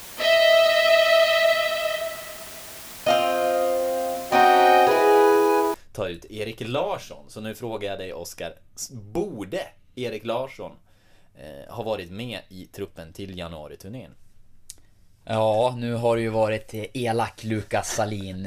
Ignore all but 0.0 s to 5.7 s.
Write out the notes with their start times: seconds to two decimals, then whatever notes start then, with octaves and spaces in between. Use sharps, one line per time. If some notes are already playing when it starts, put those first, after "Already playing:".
0.19 D#5 E5
3.06 C4 F4 D#5
4.32 C4 C#4 D#4 F#4 D#5 G5
4.87 E4 G#4 B4 G#5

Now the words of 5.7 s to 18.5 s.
ta ut Erik Larsson. Så nu frågar jag dig Oskar, borde Erik Larsson eh, ha varit med i truppen till januariturnén? Ja, nu har det ju varit eh, elak Lukas Salin.